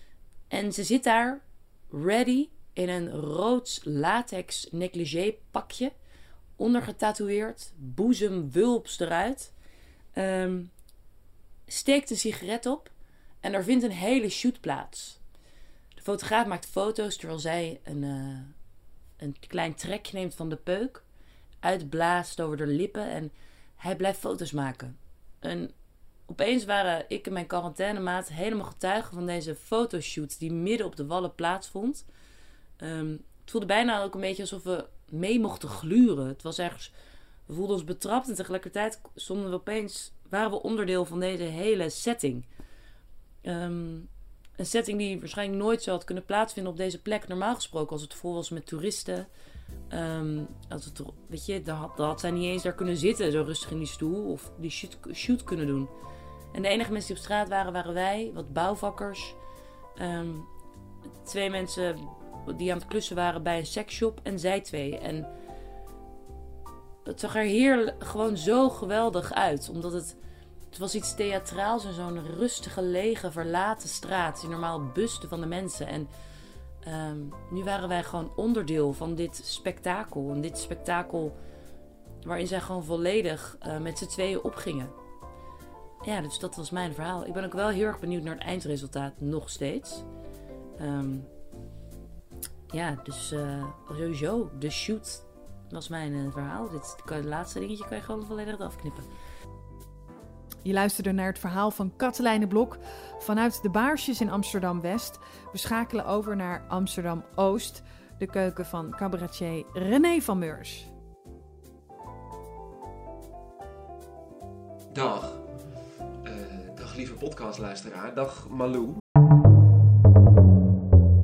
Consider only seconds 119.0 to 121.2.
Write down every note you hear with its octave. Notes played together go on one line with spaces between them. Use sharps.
D3
D3
G#2
G2
G2
G#2
F#2
F2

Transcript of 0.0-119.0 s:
En ze zit daar, ready in een rood latex negligé pakje. Ondergetatoeëerd, boezem wulps eruit. Um, steekt een sigaret op en er vindt een hele shoot plaats. De fotograaf maakt foto's terwijl zij een, uh, een klein trekje neemt van de peuk. uitblaast over de lippen. En hij blijft foto's maken. En opeens waren ik en mijn quarantainemaat helemaal getuigen van deze fotoshoot die midden op de wallen plaatsvond. Um, het voelde bijna ook een beetje alsof we mee mochten gluren. Het was ergens, we voelden ons betrapt en tegelijkertijd stonden we opeens, waren we onderdeel van deze hele setting. Um, een setting die waarschijnlijk nooit zo had kunnen plaatsvinden op deze plek. Normaal gesproken, als het vol was met toeristen. Um, als het, weet je, dan had, zij niet eens daar kunnen zitten, zo rustig in die stoel. Of die shoot kunnen doen. En de enige mensen die op straat waren, waren wij, wat bouwvakkers. Um, twee mensen die aan het klussen waren bij een seksshop en zij twee. En het zag er hier gewoon zo geweldig uit. Omdat het het was iets theatraals en zo'n rustige, lege, verlaten straat. Die normaal busten van de mensen. En um, nu waren wij gewoon onderdeel van dit spektakel. En dit spektakel waarin zij gewoon volledig uh, met z'n tweeën opgingen. Ja, dus dat was mijn verhaal. Ik ben ook wel heel erg benieuwd naar het eindresultaat, nog steeds. Um, ja, dus uh, sowieso, de shoot was mijn uh, verhaal. Dit het laatste dingetje kan je gewoon volledig afknippen. Je luisterde naar het verhaal van Katelijne Blok vanuit de Baarsjes in Amsterdam-West. We schakelen over naar Amsterdam-Oost, de keuken van cabaretier René van Meurs. Dag. Lieve podcastluisteraar. Dag Malou.